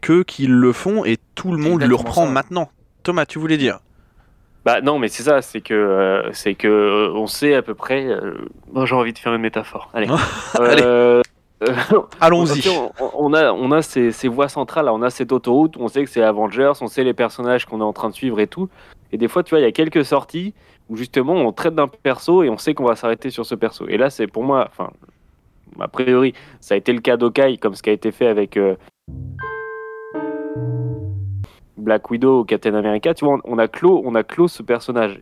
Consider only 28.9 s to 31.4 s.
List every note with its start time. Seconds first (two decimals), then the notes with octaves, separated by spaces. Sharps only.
29.08 C2 F#2 C3
29.39 A4 C6 G6
30.14 D4 D#4 A4
30.56 B2
30.92 G2